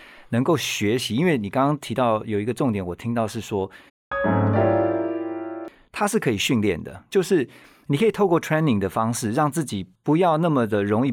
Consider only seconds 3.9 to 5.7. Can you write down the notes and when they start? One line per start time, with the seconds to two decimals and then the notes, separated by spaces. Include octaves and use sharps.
4.11 C#5 D#6 G#6
4.24 G#2 F#3 A3 C4 C#4 G#4
4.53 E4 F4 G4 A#4 C#5 D5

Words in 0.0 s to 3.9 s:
能够学习。因为你刚刚提到有一个重点，我听到是说